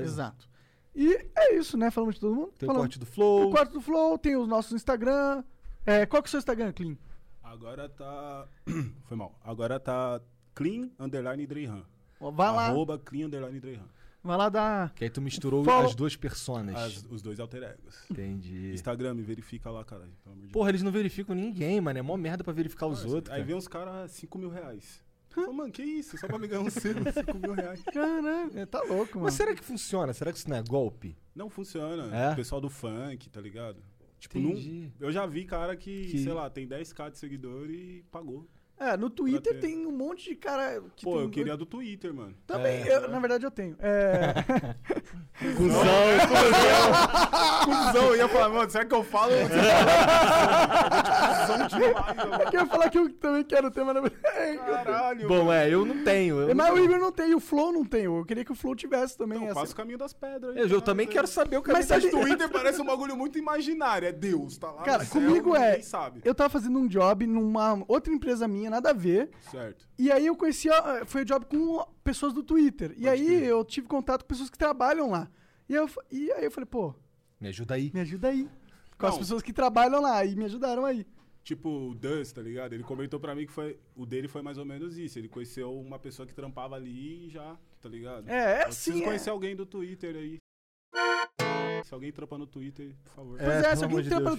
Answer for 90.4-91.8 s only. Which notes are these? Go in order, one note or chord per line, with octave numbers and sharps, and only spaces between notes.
F4 A#4 F#6
C#3 E3 A3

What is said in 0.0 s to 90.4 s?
Exato. E é isso, né? Falamos de todo mundo. Tem o corte do flow. O corte do Flow, tem os nossos Instagram. É, qual que é o seu Instagram, Clean? Agora tá. Foi mal. Agora tá clean underline Dreyhan. Vai lá, Arroba clean underline Dreyhan. vai lá dar. Que aí tu misturou Follow- as duas personas. As- Os dois alter egos. Entendi. Instagram, me verifica lá, caralho. Pelo amor de Porra, eles não verificam ninguém, mano. É mó merda pra verificar os Deus. outros. Aí cara. vem uns caras 5 mil reais. Fala, mano, que isso? Só pra me ganhar uns 5 mil reais. Caralho, é, tá louco, mano. Mas será que funciona? Será que isso não é golpe? Não funciona. É? O pessoal do funk, tá ligado? Tipo, Entendi. não, eu já vi cara que, Que- sei lá, tem 10k de seguidor e pagou. É, no Twitter ter. tem um monte de cara que Pô, tem... eu queria a do Twitter, mano. Também, eu- na verdade eu tenho. É... Cusão, Cusão, eu ia falar, mano, será que eu falo? Cusão demais, eu mano. queria falar que eu também quero ter, mas na verdade... Caralho. Bom, é, eu não tenho. Eu, Mas não o. Igor não tem, e o Flow não tem. Eu queria que o Flow tivesse também. Então, essa- passa o caminho das pedras. aí, eu, eu cara. também quero saber o caminho Mas das sabe- O Twitter parece um bagulho muito imaginário. É Deus, tá lá Cara, no céu, comigo é... sabe. Eu tava fazendo um job numa outra empresa minha, nada a ver. Certo. E aí eu conhecia... Foi o job com pessoas do Twitter. E aí crer. eu tive contato com pessoas que trabalham lá. E, eu, e aí eu falei, pô, Me ajuda aí. me ajuda aí. Com as Não. pessoas que trabalham lá. E me ajudaram aí. Tipo, o Dust, tá ligado? Ele comentou pra mim que foi, o dele foi mais ou menos isso. Ele conheceu uma pessoa que trampava ali e já, tá ligado? É, é Eu preciso assim, é. conhecer alguém do Twitter aí.